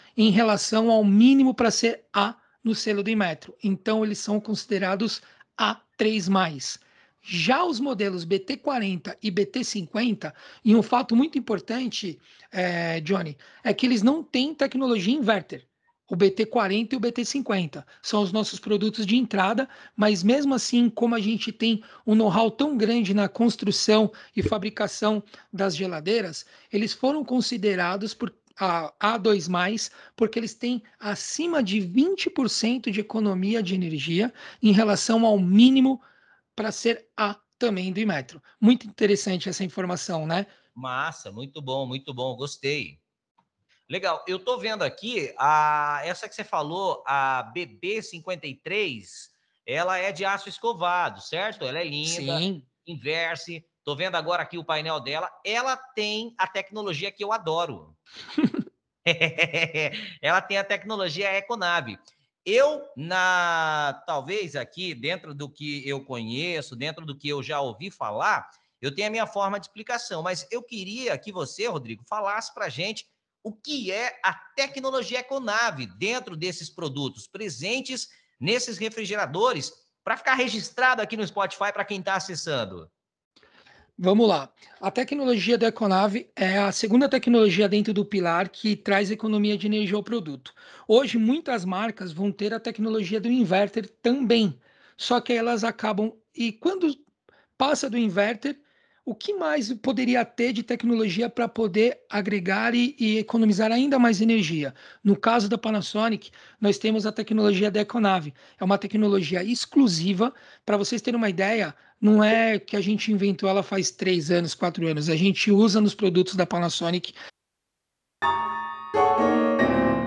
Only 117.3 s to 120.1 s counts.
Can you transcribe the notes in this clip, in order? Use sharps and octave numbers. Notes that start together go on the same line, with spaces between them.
A#5 C#6 D#6 A6
G#4 A4 C#5 F#5 C#6
A#3 D#4 C#5
D1 A#2 C4 A#6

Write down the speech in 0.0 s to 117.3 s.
em relação ao mínimo para ser A no selo do Inmetro. Então, eles são considerados A3+. Já os modelos BT40 e BT50, e um fato muito importante, é, Johnny, é que eles não têm tecnologia inverter. O BT40 e o BT50 são os nossos produtos de entrada, mas mesmo assim, como a gente tem um know-how tão grande na construção e fabricação das geladeiras, eles foram considerados por a A2+, porque eles têm acima de 20% de economia de energia em relação ao mínimo para ser A também do Imetro. Muito interessante essa informação, né? Massa, muito bom, muito bom, gostei. Legal, eu tô vendo aqui a essa que você falou, a BB53, ela é de aço escovado, certo? Ela é linda, Sim. inverse. Tô vendo agora aqui o painel dela. Ela tem a tecnologia que eu adoro. ela tem a tecnologia Econave. Eu, na talvez aqui, dentro do que eu conheço, dentro do que eu já ouvi falar, eu tenho a minha forma de explicação, mas eu queria que você, Rodrigo, falasse para a gente o que é a tecnologia Econave dentro desses produtos presentes nesses refrigeradores, para ficar registrado aqui no Spotify para quem está acessando. Vamos lá. A tecnologia da Econave é a segunda tecnologia dentro do pilar que traz economia de energia ao produto. Hoje, muitas marcas vão ter a tecnologia do inverter também, só que elas acabam. E quando passa do inverter, o que mais poderia ter de tecnologia para poder agregar e, e, economizar ainda mais energia? No caso da Panasonic, nós temos a tecnologia da Econave. É uma tecnologia exclusiva. Para vocês terem uma ideia, não é que a gente inventou ela faz três anos, quatro anos. A gente usa nos produtos da Panasonic